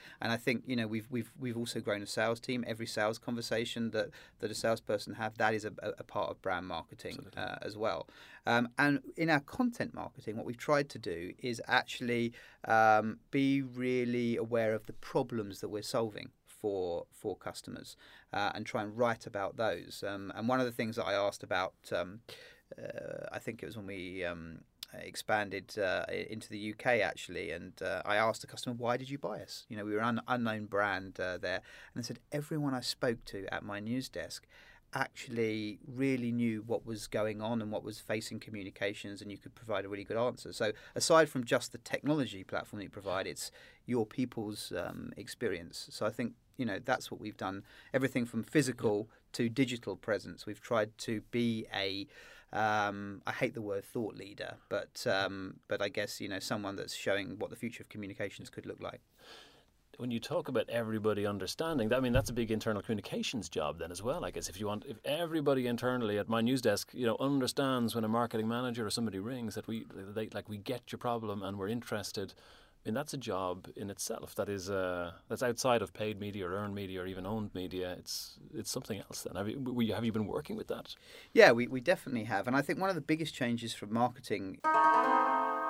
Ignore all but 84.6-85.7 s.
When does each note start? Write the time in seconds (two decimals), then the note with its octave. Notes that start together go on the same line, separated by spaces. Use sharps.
84.64 D#4
84.74 A3
84.84 D#4
84.94 B3
85.04 C4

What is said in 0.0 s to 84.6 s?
And I think, you know, we've we've we've also grown a sales team. Every sales conversation that, that a salesperson have, that is a, a part of brand marketing uh, as well. Um, and in our content marketing, what we've tried to do is actually um, be really aware of the problems that we're solving for for customers uh, and try and write about those. Um, and one of the things that I asked about, um, uh, I think it was when we um, expanded uh, into the UK actually, and uh, I asked the customer, "Why did you buy us?" You know, we were an unknown brand uh, there, and they said everyone I spoke to at my news desk actually really knew what was going on and what was facing communications, and you could provide a really good answer. So, aside from just the technology platform that you provide, it's your people's um, experience. So, I think you know that's what we've done. Everything from physical to digital presence. We've tried to be a um, I hate the word thought leader, but um, but I guess you know someone that's showing what the future of communications could look like when you talk about everybody understanding, I mean that's a big internal communications job then as well. I guess if you want, if everybody internally at my news desk, you know, understands when a marketing manager or somebody rings that we, they, like we get your problem and we're interested. I mean that's a job in itself. That is uh, that's outside of paid media or earned media or even owned media. It's it's something else. Then have you, have you been working with that? Yeah, we, we definitely have, and I think one of the biggest changes from marketing,